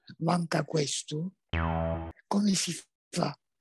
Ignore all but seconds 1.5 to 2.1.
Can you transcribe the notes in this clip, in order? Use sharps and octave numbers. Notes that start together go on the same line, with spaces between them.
E2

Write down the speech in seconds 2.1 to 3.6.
come si fa